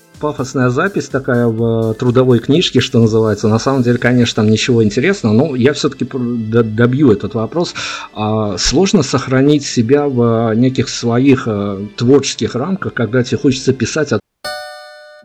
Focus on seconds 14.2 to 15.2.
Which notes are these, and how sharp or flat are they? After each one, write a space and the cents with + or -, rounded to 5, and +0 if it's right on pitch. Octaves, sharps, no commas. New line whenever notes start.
D5 +35 F#5 +0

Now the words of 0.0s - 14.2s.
пафосная запись такая в э, трудовой книжке, что называется. На самом деле, конечно, там ничего интересного, но я все-таки добью этот вопрос. А сложно сохранить себя в неких своих э, творческих рамках, когда тебе хочется писать о